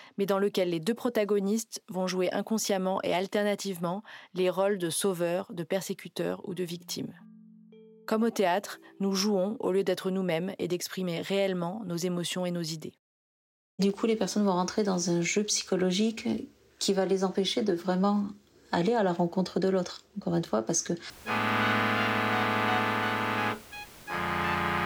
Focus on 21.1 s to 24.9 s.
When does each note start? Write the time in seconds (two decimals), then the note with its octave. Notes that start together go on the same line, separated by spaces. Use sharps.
21.26 A2 G#3 B3 D4 G#5
21.61 F#5
21.96 F5
22.32 F#5
22.67 F#5
23.01 F#5
23.37 G#5
23.72 G#5
24.07 F2 D3 F3 G#3 G#5
24.43 A5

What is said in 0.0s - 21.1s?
mais dans lequel les deux protagonistes vont jouer inconsciemment et alternativement les rôles de sauveur, de persécuteur ou de victime. Comme au théâtre, nous jouons au lieu d'être nous-mêmes et d'exprimer réellement nos émotions et nos idées. Du coup, les personnes vont rentrer dans un jeu psychologique qui va les empêcher de vraiment aller à la rencontre de l'autre, encore une fois, parce que